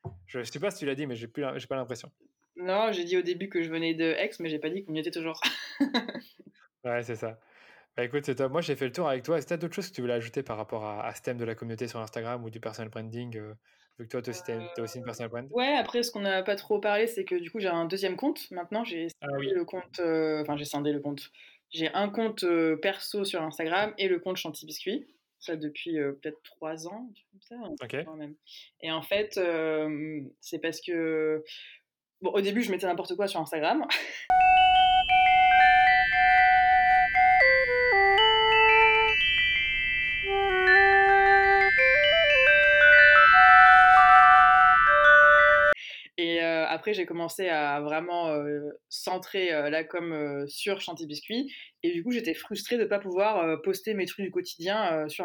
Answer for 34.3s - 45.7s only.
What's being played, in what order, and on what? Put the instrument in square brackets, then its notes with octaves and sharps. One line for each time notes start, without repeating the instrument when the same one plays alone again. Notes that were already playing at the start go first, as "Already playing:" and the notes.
Already playing: [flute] F#5
[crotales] E7
F#7
G7
[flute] F#5 [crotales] D7
[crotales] C7
G6
A6
B6
[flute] F#5 [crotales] C7
[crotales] B6
[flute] F#5 [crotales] C7
[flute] C5 [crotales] B6
[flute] B4
G4
[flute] A4 [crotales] F#7
[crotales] E7
D7
D7
D7
E7
G7
B6
C7
[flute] G4
F#4
[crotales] A6
[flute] G4 [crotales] B6
[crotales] A6
G6
A6
B6
C7
[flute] C5 [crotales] D7
[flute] D5
[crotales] F#7
[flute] E5
D5
[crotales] E7
[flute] C5
[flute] D5 [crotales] G6
[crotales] G6
F#6
B6
A6
E6
[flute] F#5 [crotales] E6
[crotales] E6
F#6
E6
D6
E6
D6
E6
E6
[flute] D5 [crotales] G6
[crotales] F#6
E6
B6